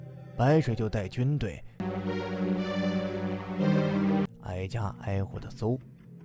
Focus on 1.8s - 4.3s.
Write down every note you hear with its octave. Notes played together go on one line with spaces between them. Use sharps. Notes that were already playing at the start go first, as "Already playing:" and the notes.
Already playing: G2 F#3
A#4
D5
G2 D#3 G3 C5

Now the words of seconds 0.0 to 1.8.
白水就带军队